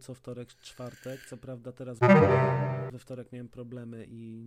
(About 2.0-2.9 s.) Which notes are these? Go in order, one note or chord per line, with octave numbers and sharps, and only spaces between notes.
B2
G3
D#3
G2
C3